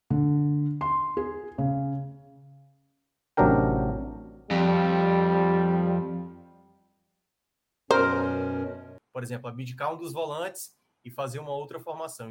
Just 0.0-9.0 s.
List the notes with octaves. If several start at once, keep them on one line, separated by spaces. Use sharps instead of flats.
D3
C6
G#4
C#3
A1 C3 F#3 D4 A#4 G5
F2 G3
F#2 B2 C#4 A#4 C5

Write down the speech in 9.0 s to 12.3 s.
Por exemplo, abdicar um dos volantes e fazer uma outra formação.